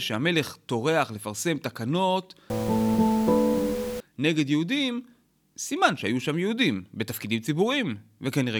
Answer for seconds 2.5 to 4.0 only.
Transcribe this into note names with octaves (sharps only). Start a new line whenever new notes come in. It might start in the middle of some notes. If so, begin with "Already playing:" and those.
Already playing: A2 B4
A3
A3
D4 B4
G#3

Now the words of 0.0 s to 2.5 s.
שהמלך טורח לפרסם תקנות